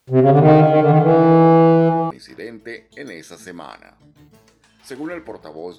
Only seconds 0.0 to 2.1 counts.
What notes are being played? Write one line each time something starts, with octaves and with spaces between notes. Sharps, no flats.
C3
C#3
D3
D#3
D#3
D3
D#3
E3